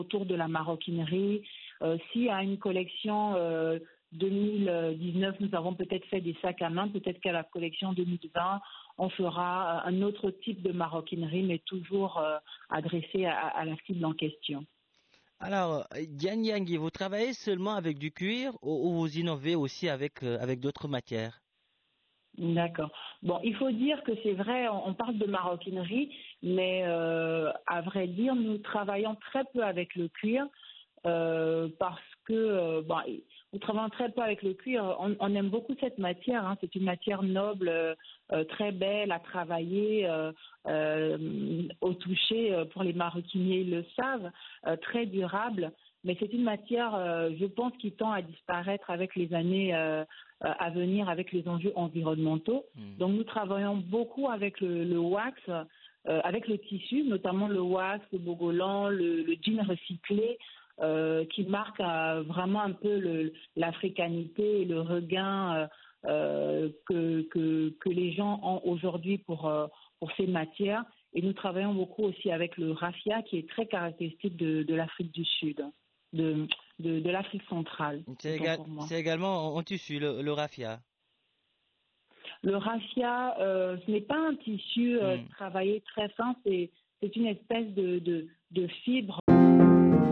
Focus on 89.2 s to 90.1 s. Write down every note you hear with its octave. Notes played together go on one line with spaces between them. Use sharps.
C3 F3 C4 F4
C3 F3 C4 F4
D#3 A#3